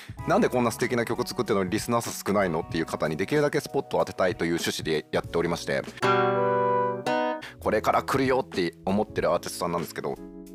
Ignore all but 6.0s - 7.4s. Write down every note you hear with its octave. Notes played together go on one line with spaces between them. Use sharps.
B2 G3 F#4
B4
B3 D#4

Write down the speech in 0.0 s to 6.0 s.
なんでこんな素敵な曲作ってるのにリスナー数少ないのっていう方にできるだけスポットを当てたいという趣旨でやっておりまして